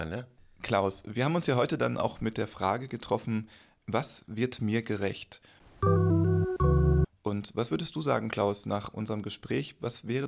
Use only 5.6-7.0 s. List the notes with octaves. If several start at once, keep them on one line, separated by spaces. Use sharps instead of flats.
G2 E3 G4
F#4
E4
F#4
D2 C#3 E3 F#4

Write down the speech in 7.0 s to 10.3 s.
Und was würdest du sagen, Klaus, nach unserem Gespräch, was wäre